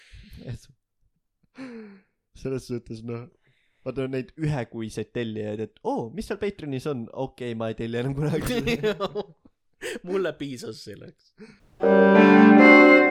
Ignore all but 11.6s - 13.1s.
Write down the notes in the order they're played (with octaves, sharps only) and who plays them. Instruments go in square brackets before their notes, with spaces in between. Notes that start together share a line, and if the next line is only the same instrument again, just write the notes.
[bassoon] F#2 [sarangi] G3
[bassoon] D3 [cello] A3 [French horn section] D4
[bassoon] C4 [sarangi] F#4 [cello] C5